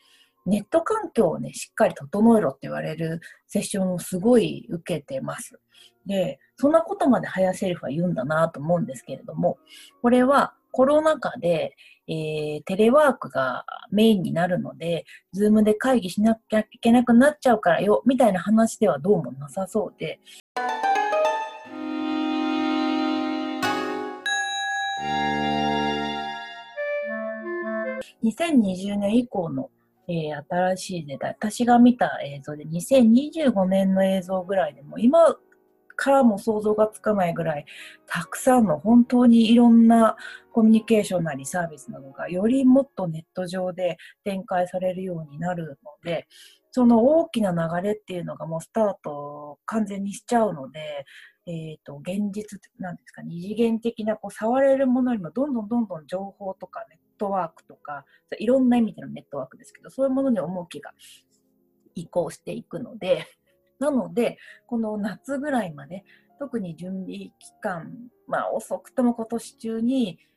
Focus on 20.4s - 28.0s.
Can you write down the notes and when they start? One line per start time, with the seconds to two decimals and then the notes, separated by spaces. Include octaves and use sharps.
20.57 B3
20.69 A5
20.83 G5
20.95 G#4
21.12 D#5
21.25 A5
21.69 C4 D#4 F4
23.62 F#4 G#4 C#5
24.26 G5 G#6
24.99 D2 F5 A#5
26.77 D5
27.05 A3
27.42 F4
27.63 A3
27.85 C5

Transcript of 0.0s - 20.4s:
ネット環境をね、しっかり整えろって言われるセッションをすごい受けてます。で、そんなことまで早セリフは言うんだなと思うんですけれども、これはコロナ禍で、えー、テレワークがメインになるので、ズームで会議しなきゃいけなくなっちゃうからよ、みたいな話ではどうもなさそうで、